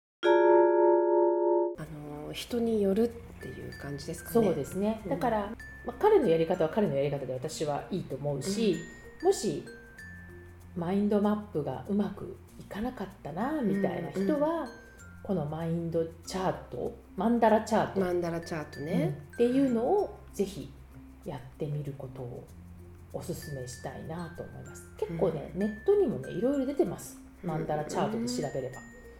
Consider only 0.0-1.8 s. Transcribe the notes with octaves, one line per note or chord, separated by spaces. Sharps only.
F4 F#4 G#4 D5 A5 A#5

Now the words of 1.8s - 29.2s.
あの人によるっていう感じですかね。そうですね、うん。だから、まあ、彼のやり方は彼のやり方で私はいいと思うし、もしマインドマップがうまくいかなかったなみたいな人は、このマインドチャートマンダラチャート、マンダラチャートうん。ね。っていうのをぜひやってみることをおすすめしたいなと思います。結構ね、ネットにもねいろいろ出てますマンダラチャートで調べれば。